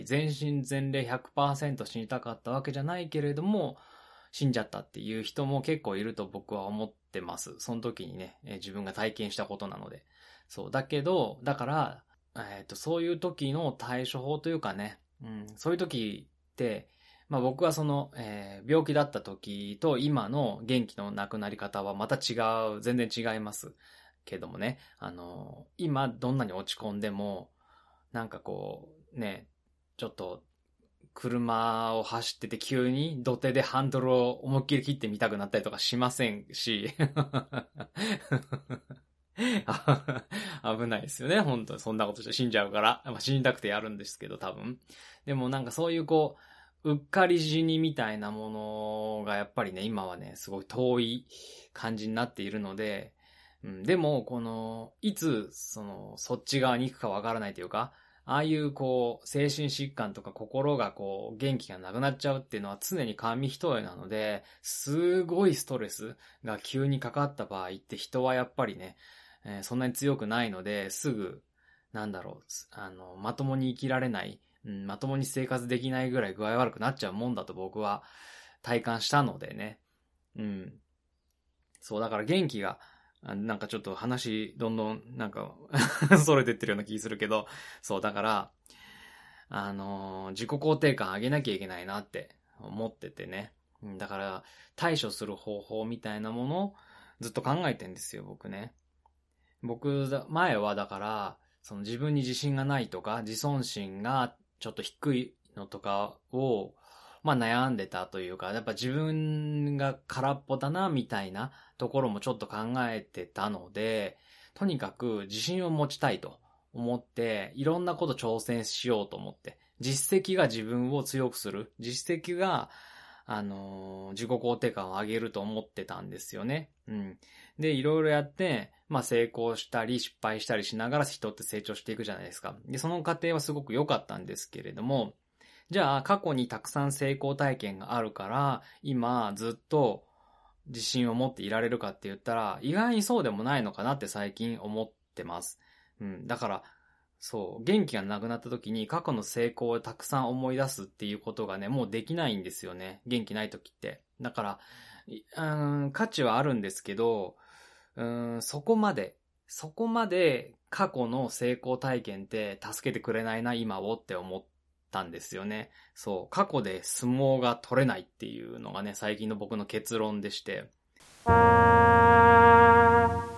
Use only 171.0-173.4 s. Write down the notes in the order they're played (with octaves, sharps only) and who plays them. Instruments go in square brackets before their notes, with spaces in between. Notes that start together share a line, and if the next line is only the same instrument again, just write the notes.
[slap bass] F2 A2 [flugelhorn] A#3